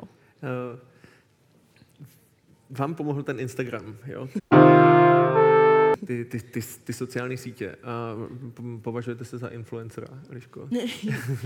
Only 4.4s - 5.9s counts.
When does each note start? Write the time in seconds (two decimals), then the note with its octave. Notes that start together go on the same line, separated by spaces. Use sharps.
4.52 C3 D#3 F4
5.35 A4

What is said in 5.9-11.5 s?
Ty, ty, ty, ty sociální sítě. A považujete se za influencera, Liško?